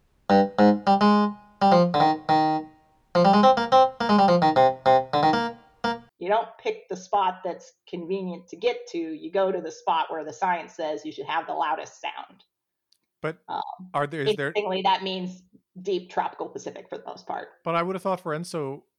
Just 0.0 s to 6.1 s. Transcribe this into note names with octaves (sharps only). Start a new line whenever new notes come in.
G2
G#2
G3
G#3
G3
F3
D3
D#3
D#3
F3
G3
G#3
C4
A#3
C4
A#3
G#3
G3
F3
D#3
C3
C3
D3
D#3
A#3
A#3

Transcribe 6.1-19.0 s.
You don't pick the spot that's convenient to get to. You go to the spot where the science says you should have the loudest sound. But Um, are there is there? Interestingly, that means deep tropical Pacific for the most part. But I would have thought for Enso,